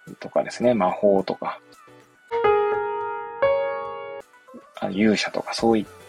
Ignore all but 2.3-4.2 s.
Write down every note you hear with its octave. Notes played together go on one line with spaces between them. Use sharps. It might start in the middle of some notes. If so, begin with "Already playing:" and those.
Already playing: A#4
G#4
G#4
C#5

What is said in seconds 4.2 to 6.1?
勇者とかそういっ